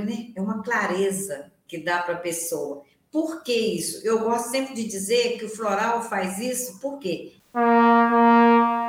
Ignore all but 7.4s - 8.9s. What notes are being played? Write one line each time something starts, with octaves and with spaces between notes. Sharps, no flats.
A#3
A#3